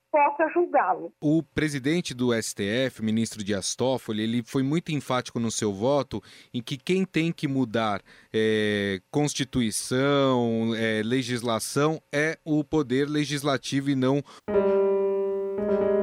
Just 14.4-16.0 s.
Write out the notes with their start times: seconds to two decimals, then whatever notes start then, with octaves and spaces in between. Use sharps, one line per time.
14.48 G#3
14.54 G3
15.58 G#3
15.69 G3
15.81 G#3